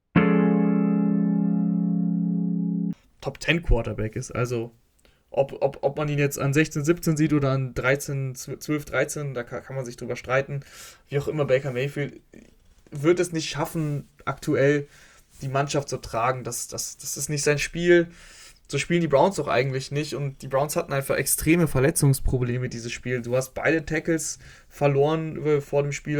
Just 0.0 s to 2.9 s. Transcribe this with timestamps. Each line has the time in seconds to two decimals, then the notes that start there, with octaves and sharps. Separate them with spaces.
0.16 F3 G#3 C#4 G#4 A4 D5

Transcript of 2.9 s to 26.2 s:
Top 10 Quarterback ist. Also ob, ob, ob man ihn jetzt an 16, 17 sieht oder an 13, 12, 13, da kann, man sich drüber streiten. Wie auch immer, Baker Mayfield wird es nicht schaffen, aktuell die Mannschaft zu tragen. Das, das, das ist nicht sein Spiel. So spielen die Browns doch eigentlich nicht. Und die Browns hatten einfach extreme Verletzungsprobleme dieses Spiel. Du hast beide Tackles verloren äh, vor dem Spiel.